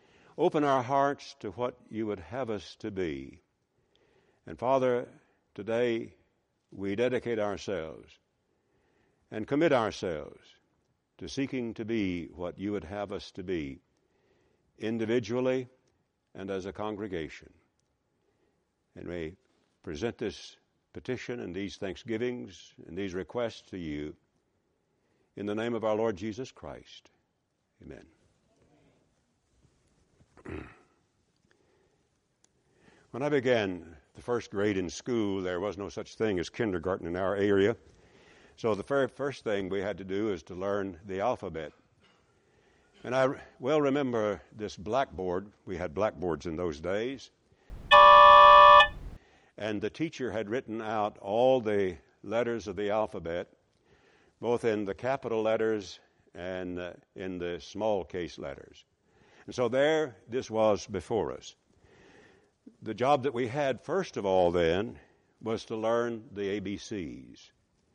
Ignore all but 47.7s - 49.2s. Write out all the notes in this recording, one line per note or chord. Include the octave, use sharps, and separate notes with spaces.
D5 G#5 B5 C#6 D6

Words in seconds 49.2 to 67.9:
And the teacher had written out all the letters of the alphabet, both in the capital letters and uh, in the small case letters. And so there, this was before us. The job that we had first of all then was to learn the ABCs.